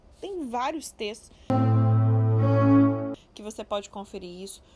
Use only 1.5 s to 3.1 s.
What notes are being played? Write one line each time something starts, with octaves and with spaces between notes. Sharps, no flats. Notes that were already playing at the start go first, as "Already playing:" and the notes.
Already playing: A2 C4
C#4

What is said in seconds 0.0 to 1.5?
tem vários textos